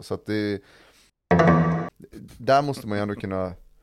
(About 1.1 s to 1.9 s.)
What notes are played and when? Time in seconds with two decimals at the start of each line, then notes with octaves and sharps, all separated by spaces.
1.31 F2
1.39 E3
1.48 E2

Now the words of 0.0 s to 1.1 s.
Så att det,